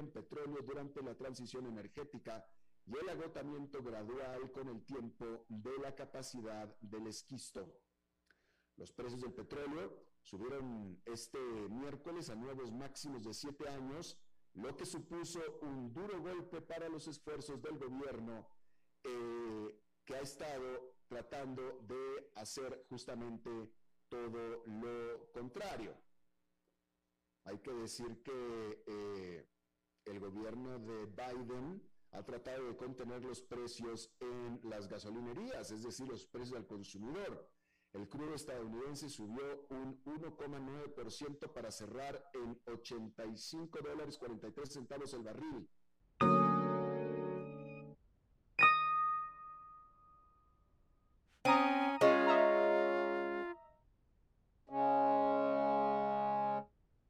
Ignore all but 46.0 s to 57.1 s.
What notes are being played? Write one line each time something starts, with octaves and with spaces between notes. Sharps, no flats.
D3 F#3 A3 A#3 C#4 D#6
D#6 A#6 D#7
C4 C#4 A#5 D#6 D#7
G#3 C#4 F4
D#5 E5 A#5
C#3 G#3 C#4